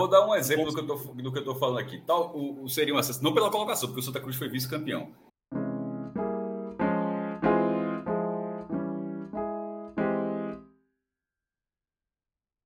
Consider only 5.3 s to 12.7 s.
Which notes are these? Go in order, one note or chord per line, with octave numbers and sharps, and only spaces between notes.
C3 E3 G#3 C#4
G3 A#3 E4 G#4
F3 G#3 C#4
E3 G#3 C4 F4 G#4
F3 G#3 E4 G#4
E3 G3 C#4
G#3 E4 G#4
E3 G#3 C4 G4